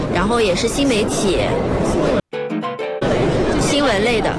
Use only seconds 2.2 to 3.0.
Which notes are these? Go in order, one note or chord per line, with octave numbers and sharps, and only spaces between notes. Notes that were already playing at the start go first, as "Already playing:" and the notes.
D2 A4 B4 G5 G#5
F3 G#3 A3 D#4
C#2 A#2 B4 F5 C6
A4 C5 D5 G5